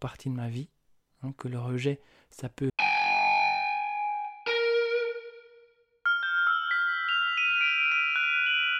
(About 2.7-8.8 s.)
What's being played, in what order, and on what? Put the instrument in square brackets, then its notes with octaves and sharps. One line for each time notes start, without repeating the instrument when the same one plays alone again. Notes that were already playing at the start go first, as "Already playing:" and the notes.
[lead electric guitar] G5 G#5
A#4
[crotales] F6
G6
E6
B6
F7
D#7
D7
D#7
F#6
F#7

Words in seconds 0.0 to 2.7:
partie de ma vie, hein, que le rejet, ça peut